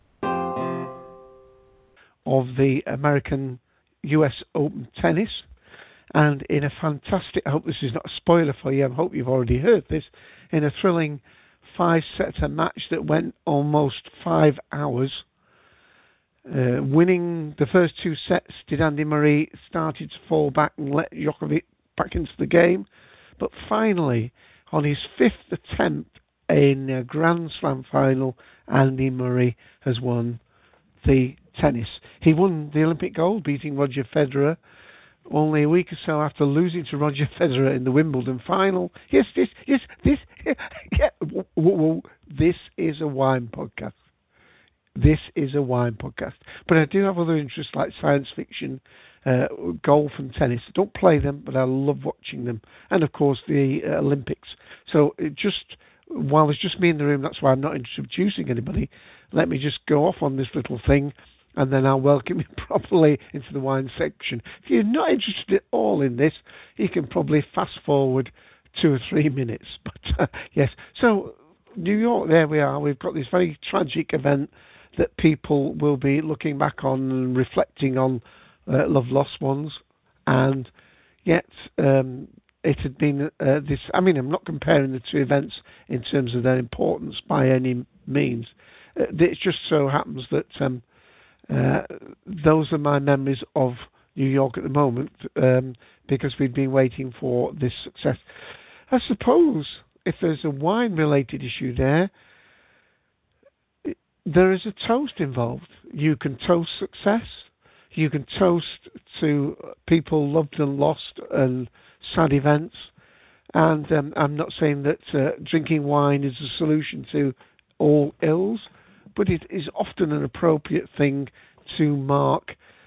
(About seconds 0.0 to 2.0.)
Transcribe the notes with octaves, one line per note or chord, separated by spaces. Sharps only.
F2 G4 C5
C3 F3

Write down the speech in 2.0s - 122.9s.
of the American US Open tennis. And in a fantastic, I hope this is not a spoiler for you, I hope you've already heard this, in a thrilling five setter match that went almost five hours. Uh, winning the first two sets, did Andy Murray started to fall back and let Djokovic back into the game. But finally, on his fifth attempt in a Grand Slam final, Andy Murray has won the tennis. He won the Olympic gold, beating Roger Federer only a week or so after losing to Roger Federer in the Wimbledon final. Yes, this, yes, this, yeah, whoa, this is a wine podcast. This is a wine podcast. But I do have other interests like science fiction, uh, golf, and tennis. I don't play them, but I love watching them. And of course, the uh, Olympics. So it just while it's just me in the room, that's why I'm not introducing anybody. Let me just go off on this little thing, and then I'll welcome you properly into the wine section. If you're not interested at all in this, you can probably fast forward two or three minutes. But uh, yes, so New York, there we are. We've got this very tragic event that people will be looking back on and reflecting on uh, love lost ones, and yet um, it had been uh, this. I mean, I'm not comparing the two events in terms of their importance by any means. Uh, it just so happens that um, uh, those are my memories of New York at the moment um, because we've been waiting for this success. I suppose if there's a wine related issue there, there is a toast involved. You can toast success. You can toast to people loved and lost and sad events. And um, I'm not saying that uh, drinking wine is a solution to all ills, but it is often an appropriate thing to mark